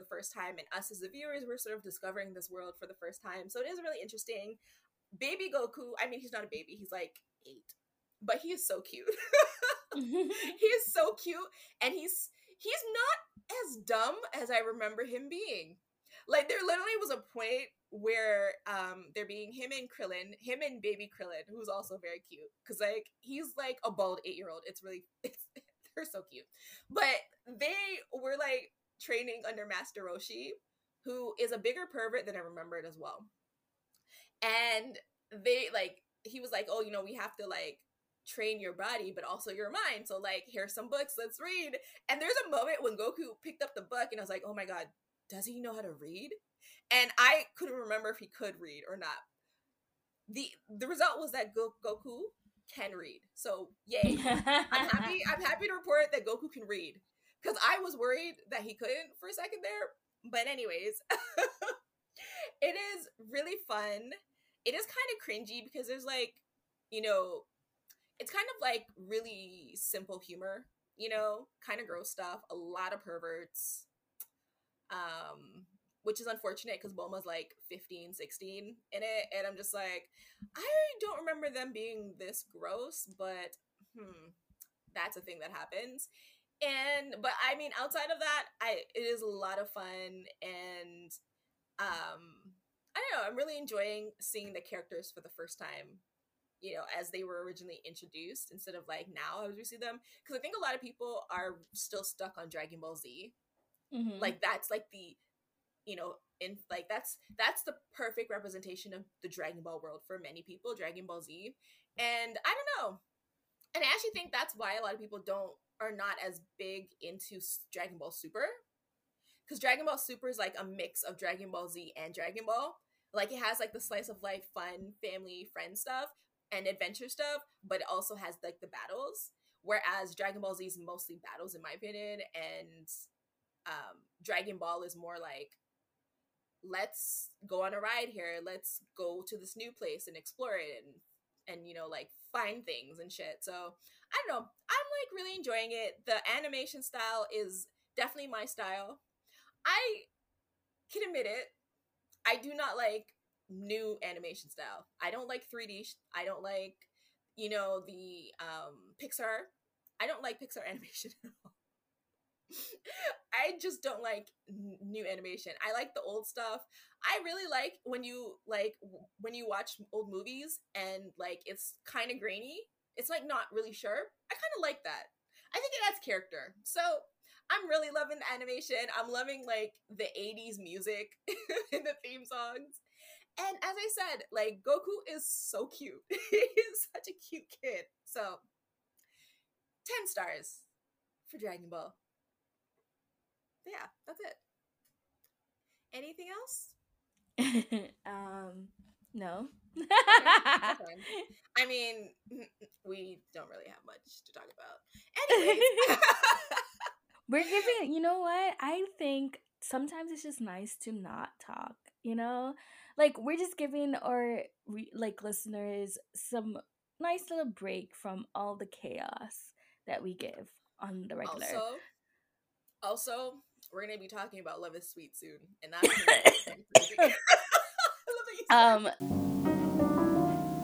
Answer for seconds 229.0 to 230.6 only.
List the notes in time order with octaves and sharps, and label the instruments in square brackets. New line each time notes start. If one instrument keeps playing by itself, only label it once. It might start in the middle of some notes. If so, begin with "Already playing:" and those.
Already playing: [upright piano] C#3 F#3
G1
F#3 D#4
D#4
D#4
C#2 D4
E4
D#3 F4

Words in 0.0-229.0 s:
the first time, and us as the viewers, we're sort of discovering this world for the first time. So it is really interesting. Baby Goku, I mean, he's not a baby; he's like eight, but he is so cute. he is so cute, and he's he's not as dumb as I remember him being. Like there literally was a point where um they're being him and Krillin, him and baby Krillin, who's also very cute. Cause like he's like a bald eight year old. It's really it's they're so cute. But they were like training under Master Roshi, who is a bigger pervert than I remembered as well. And they like he was like, Oh, you know, we have to like train your body but also your mind so like here's some books let's read and there's a moment when goku picked up the book and i was like oh my god does he know how to read? And I couldn't remember if he could read or not. The the result was that Go- Goku can read. So yay. I'm happy I'm happy to report that Goku can read. Cause I was worried that he couldn't for a second there. But anyways, it is really fun. It is kind of cringy because there's like, you know, it's kind of like really simple humor, you know, kind of gross stuff, a lot of perverts, um which is unfortunate because Bulma's like 15, 16 in it. And I'm just like, I don't remember them being this gross, but hmm, that's a thing that happens. And but I mean, outside of that, I it is a lot of fun and um I don't know, I'm really enjoying seeing the characters for the first time, you know, as they were originally introduced instead of like now as we see them. Because I think a lot of people are still stuck on Dragon Ball Z Mm-hmm. Like that's like the you know in like that's that's the perfect representation of the Dragon Ball world for many people, Dragon Ball Z. And I don't know. And I actually think that's why a lot of people don't are not as big into Dragon Ball Super. Cuz Dragon Ball Super is like a mix of Dragon Ball Z and Dragon Ball. Like it has like the slice of life fun family friend stuff and adventure stuff, but it also has like the battles. Whereas Dragon Ball Z is mostly battles in my opinion and um, Dragon Ball is more like let's go on a ride here let's go to this new place and explore it and and you know like find things and shit. So i don't know. I'm like really enjoying it. The animation style is definitely my style. I can admit it. I do not like new animation style i don't like 3d i don't like you know the um pixar i don't like pixar animation at all I just don't like n- new animation. I like the old stuff. I really like when you like w- when you watch old movies and like it's kind of grainy. It's like not really sharp. I kind of like that. I think it adds character. So I'm really loving the animation. I'm loving like the 80s music in the theme songs. And as I said, like Goku is so cute. He's such a cute kid. So 10 stars for Dragon Ball. Yeah, that's it. Anything else? um no. Okay, I mean, we don't really have much to talk about. Anyway, We're giving, you know what? I think sometimes it's just nice to not talk, you know? Like we're just giving our re- like listeners some nice little break from all the chaos that we give on the regular. Also, also, we're gonna be talking about Love is Sweet soon, and that's um